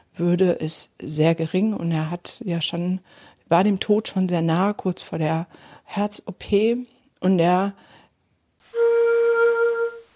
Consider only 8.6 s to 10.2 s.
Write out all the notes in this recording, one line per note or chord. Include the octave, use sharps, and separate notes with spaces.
A#4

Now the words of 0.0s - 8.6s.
würde, ist sehr gering und er hat ja schon, war dem Tod schon sehr nahe, kurz vor der Herz-OP und er